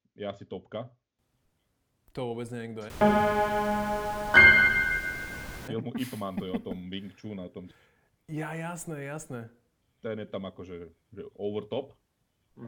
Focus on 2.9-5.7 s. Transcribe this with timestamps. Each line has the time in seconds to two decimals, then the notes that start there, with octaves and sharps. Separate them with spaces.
3.01 G#3
4.34 F#6 G6 C7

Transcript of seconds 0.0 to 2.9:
je asi topka. To vôbec neviem, kto je.